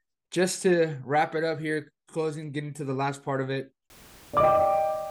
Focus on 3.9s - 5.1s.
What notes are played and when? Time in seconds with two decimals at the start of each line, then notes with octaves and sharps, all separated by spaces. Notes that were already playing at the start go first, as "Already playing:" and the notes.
4.33 D5
4.37 D6
4.40 D#5
4.43 G5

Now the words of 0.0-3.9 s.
just to wrap it up here, closing, getting to the last part of it.